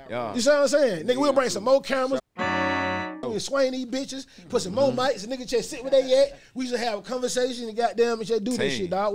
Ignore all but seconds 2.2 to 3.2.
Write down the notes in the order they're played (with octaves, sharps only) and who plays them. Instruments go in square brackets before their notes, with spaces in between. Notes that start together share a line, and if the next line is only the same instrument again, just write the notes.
[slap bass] F#2 A3 [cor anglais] F#3 [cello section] C#4 D#4 [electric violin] D5 B6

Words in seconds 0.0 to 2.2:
Yeah. You see what I'm saying? Nigga, we'll bring some more cameras.